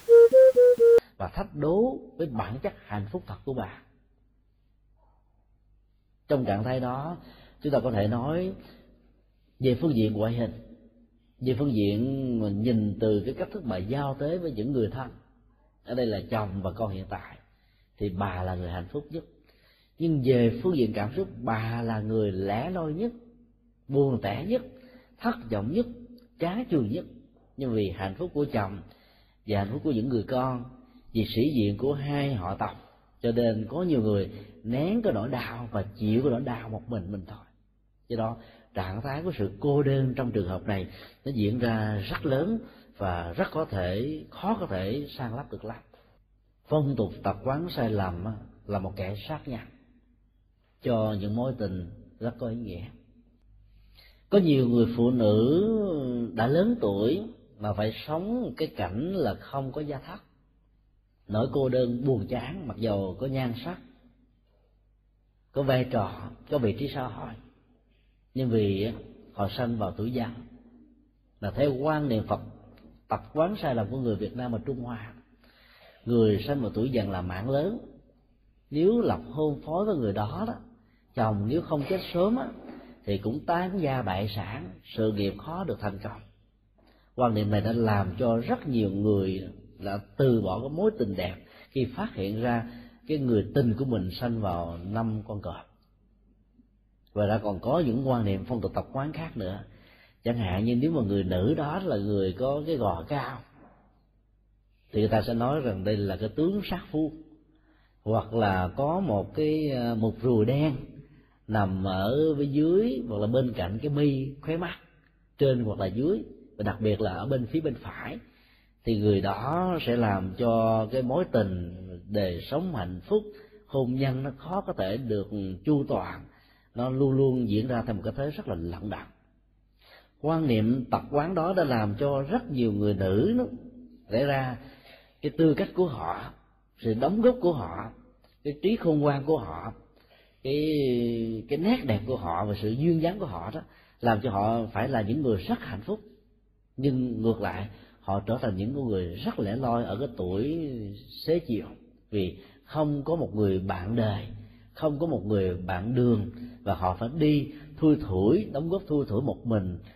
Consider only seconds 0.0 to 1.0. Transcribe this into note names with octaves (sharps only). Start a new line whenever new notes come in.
A#4
C5
B4
A#4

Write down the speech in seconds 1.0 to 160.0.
và thách đố với bản chất hạnh phúc thật của bà. Trong trạng thái đó, chúng ta có thể nói về phương diện ngoại hình, về phương diện mình nhìn từ cái cách thức bà giao tế với những người thân, ở đây là chồng và con hiện tại, thì bà là người hạnh phúc nhất. Nhưng về phương diện cảm xúc, bà là người lẻ loi nhất, buồn tẻ nhất, thất vọng nhất chán chường nhất. Nhưng vì hạnh phúc của chồng và hạnh phúc của những người con, vì sĩ diện của hai họ tộc, cho nên có nhiều người nén cái nỗi đau và chịu cái nỗi đau một mình mình thôi do đó, trạng thái của sự cô đơn trong trường hợp này nó diễn ra rất lớn và rất có thể, khó có thể sang lấp được lắm. Phong tục tập quán sai lầm là một kẻ sát nhân. Cho những mối tình rất có ý nghĩa. Có nhiều người phụ nữ đã lớn tuổi mà phải sống cái cảnh là không có gia thất. Nỗi cô đơn buồn chán, mặc dầu có nhan sắc, có vai trò, có vị trí xã hội nhưng vì họ sanh vào tuổi già là theo quan niệm phật, tập quán sai lầm của người việt nam và trung hoa. Người sanh vào tuổi dần là mạng lớn. Nếu lập hôn phối với người đó đó, chồng nếu không chết sớm á, thì cũng tán gia bại sản, sự nghiệp khó được thành công. Quan niệm này đã làm cho rất nhiều người là từ bỏ cái mối tình đẹp khi phát hiện ra cái người tình của mình sanh vào năm con cọp và đã còn có những quan niệm phong tục tập quán khác nữa. Chẳng hạn như nếu mà người nữ đó là người có cái gò cao, thì người ta sẽ nói rằng đây là cái tướng sát phu. Hoặc là có một cái ờ, một rùi đen nằm ở bên dưới hoặc là bên cạnh cái mi khóe mắt, trên hoặc là dưới. Và đặc biệt là ở bên phía bên phải. Thì người đó sẽ làm cho cái mối tình đời sống hạnh phúc, hôn nhân nó khó có thể được chu toàn nó luôn luôn diễn ra theo một cái thế rất là lặng đặng. Quan niệm tập quán đó đã làm cho rất nhiều người nữ nó lẽ ra cái tư cách của họ, sự đóng góp của họ, cái trí khôn ngoan của họ, cái cái nét đẹp của họ và sự duyên dáng của họ đó làm cho họ phải là những người rất hạnh phúc. Nhưng ngược lại, họ trở thành những người rất lẻ loi ở cái tuổi xế chiều. Vì không có một người bạn đời, không có một người bạn đường và họ phải đi thui thủi đóng góp thui thủi một mình